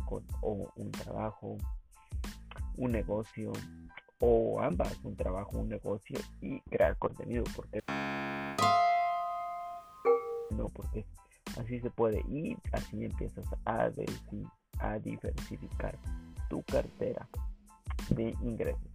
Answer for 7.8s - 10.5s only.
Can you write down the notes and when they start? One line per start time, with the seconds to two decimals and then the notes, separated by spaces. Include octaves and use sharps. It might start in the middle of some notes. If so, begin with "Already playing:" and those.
7.88 C#2
8.58 E5 F5 C6 D#6
10.05 G#4 A#4 G5